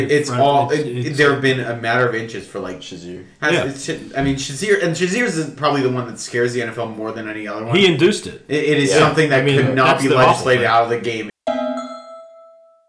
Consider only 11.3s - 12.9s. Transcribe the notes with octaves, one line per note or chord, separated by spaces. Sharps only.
B3 C4 D#5 E5
E5 E6